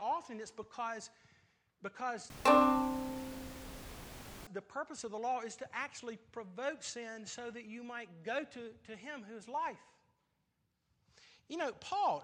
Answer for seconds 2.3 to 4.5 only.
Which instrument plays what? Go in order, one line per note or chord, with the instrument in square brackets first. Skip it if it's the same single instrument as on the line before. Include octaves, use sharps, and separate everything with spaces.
[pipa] C4 D4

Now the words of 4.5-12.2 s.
the purpose of the law is to actually provoke sin so that you might go to, to Him who is life. You know, Paul,